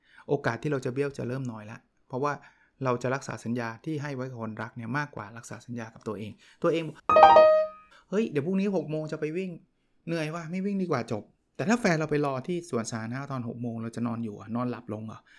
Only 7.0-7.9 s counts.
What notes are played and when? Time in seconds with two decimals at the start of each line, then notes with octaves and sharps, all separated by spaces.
7.09 D#6
7.16 D#5
7.23 G5
7.29 A#5
7.36 D#5